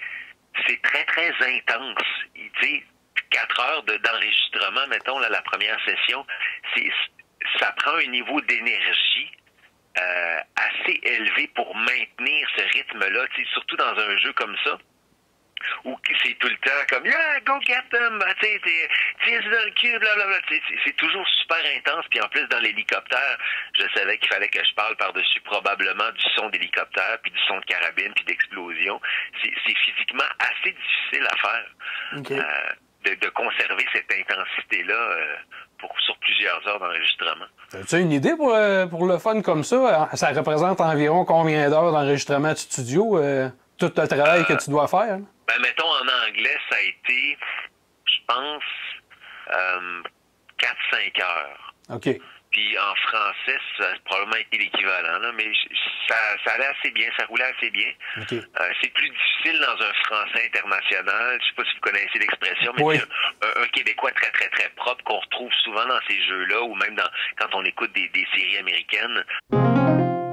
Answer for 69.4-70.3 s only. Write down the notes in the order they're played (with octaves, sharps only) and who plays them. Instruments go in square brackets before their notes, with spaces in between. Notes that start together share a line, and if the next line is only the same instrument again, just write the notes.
[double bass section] C3 F3 C4 [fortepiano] G#3
[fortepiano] A#3
C#4
D#4
F4